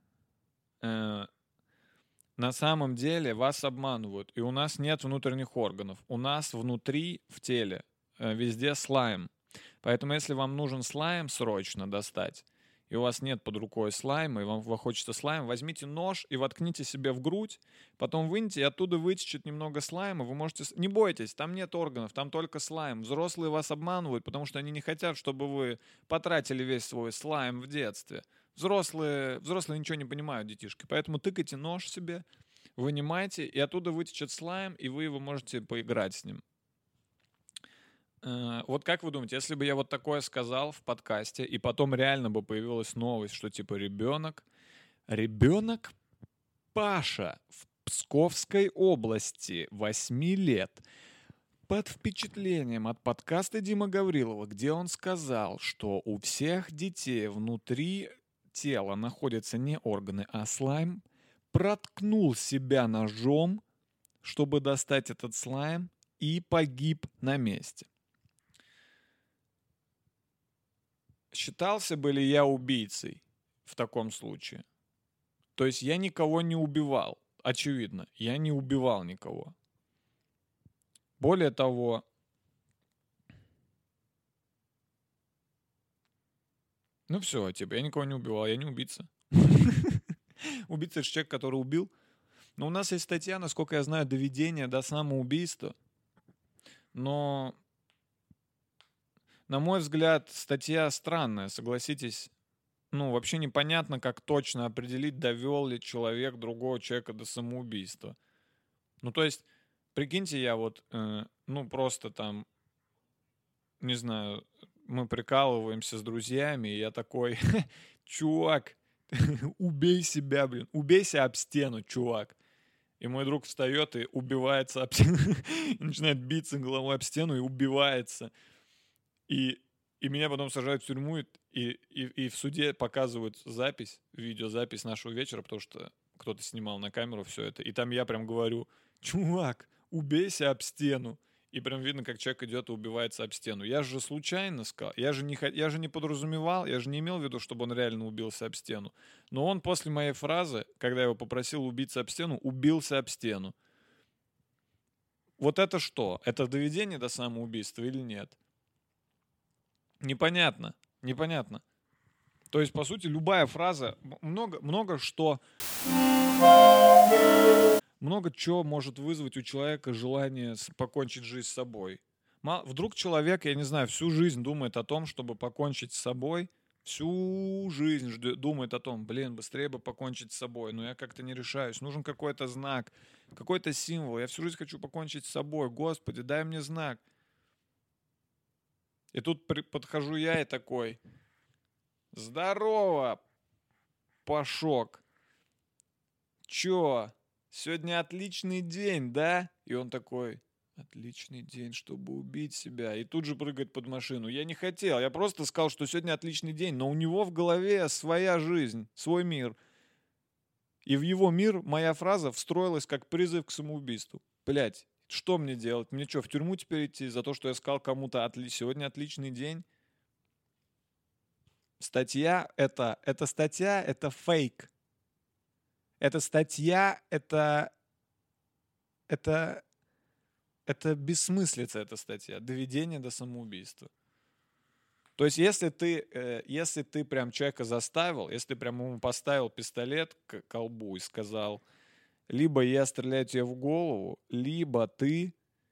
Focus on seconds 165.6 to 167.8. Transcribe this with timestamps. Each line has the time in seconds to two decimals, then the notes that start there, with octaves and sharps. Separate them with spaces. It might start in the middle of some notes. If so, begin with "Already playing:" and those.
165.83 F3 C4 D4
166.41 G#3 C5 F5
167.10 G#3 C#4 D#4 A4 E5